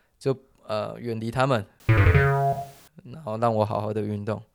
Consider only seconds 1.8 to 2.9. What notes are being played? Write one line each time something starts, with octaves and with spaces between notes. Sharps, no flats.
A2
G2
F2
C#3